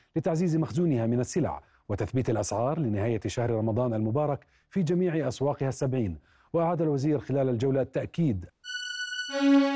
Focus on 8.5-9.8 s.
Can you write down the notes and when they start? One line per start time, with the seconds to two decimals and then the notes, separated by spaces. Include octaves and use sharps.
8.63 F#6
9.28 C#4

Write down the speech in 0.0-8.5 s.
لتعزيز مخزونها من السلع وتثبيت الأسعار لنهاية شهر رمضان المبارك في جميع أسواقها السبعين. وأعاد الوزير خلال الجولة التأكيد